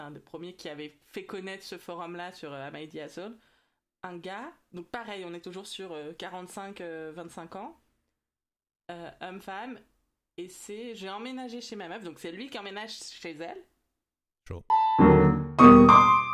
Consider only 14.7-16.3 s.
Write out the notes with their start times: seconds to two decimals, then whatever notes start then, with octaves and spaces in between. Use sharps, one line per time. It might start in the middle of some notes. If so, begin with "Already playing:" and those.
Already playing: A5 B5
14.99 D#2 D3 F#3 A#3
15.59 E2 B2 G3 A#3 C#6 D#6
15.89 C6 D6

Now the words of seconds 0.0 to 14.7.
un des premiers qui avait fait connaître ce forum-là sur euh, Assault, un gars, donc pareil, on est toujours sur 45-25 ans, euh, homme-femme, et c'est j'ai emménagé chez ma meuf, donc c'est lui qui emménage chez elle. Chaud.